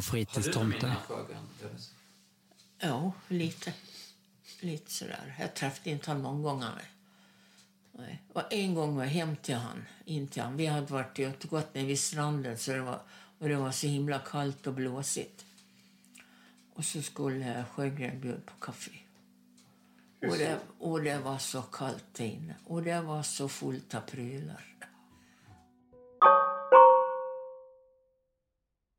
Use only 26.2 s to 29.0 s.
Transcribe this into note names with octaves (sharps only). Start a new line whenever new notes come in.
C#5 A5 C#6 D#6
C5 A#5 C6 C#6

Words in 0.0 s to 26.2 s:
fritidstomter. Ja, lite. Lite sådär. Jag träffade inte honom många gånger. Nej. Och en gång var jag hem till han, in till han. Vi hade varit ute och gått ner vid stranden så det var, och det var så himla kallt och blåsigt. Och så skulle Sjögren bjuda på kaffe. Och det, och det var så kallt inne. Och det var så fullt av prylar.